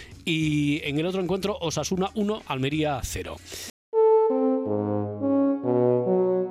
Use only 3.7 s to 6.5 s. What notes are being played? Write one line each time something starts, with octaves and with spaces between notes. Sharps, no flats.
A4
C4
G#2
C#4
B2
F#3